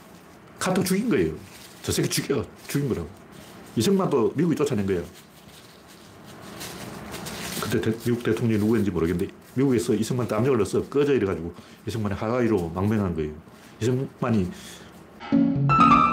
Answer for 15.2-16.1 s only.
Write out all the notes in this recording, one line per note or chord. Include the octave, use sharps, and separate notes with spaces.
F3 A#3 C#4
C#3
E6
F3 A#3 C#4 D#6
D6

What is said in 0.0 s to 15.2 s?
카터 죽인 거예요. 저 새끼 죽여. 죽인 거라고. 이승만도 미국이 쫓아낸 거예요. 그때 미국 대통령이 누구였는지 모르겠는데 미국에서 이승만한테 압력을 넣어서 꺼져 이래가지고 이승만이 하와이로 망명한 거예요. 이승만이